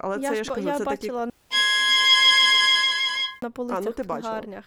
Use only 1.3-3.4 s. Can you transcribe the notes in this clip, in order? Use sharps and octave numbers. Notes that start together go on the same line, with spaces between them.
C6 G#6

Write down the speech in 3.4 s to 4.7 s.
на полицях а, ну, ти книгарнях.